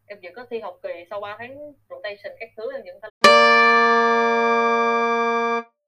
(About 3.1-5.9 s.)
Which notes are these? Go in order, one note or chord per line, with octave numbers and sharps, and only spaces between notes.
A#3 D5 D6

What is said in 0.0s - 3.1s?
Em chỉ có thi học kỳ sau 3 tháng rotation các thứ em vẫn phải